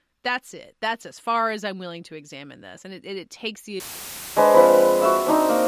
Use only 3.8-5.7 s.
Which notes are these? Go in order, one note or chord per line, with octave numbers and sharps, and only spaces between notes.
G#3 D4 B4 C5
F3 C4 B4 B5
F#4 E5 E6
C4 D4 D#4 C5
A#3